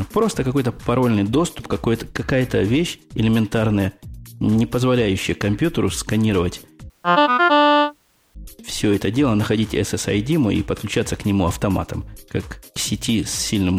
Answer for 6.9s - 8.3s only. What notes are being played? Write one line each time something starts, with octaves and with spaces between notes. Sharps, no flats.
F3
D4
B3
F4
D4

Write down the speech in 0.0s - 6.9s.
Просто какой-то парольный доступ, какая-то вещь элементарная, не позволяющая компьютеру сканировать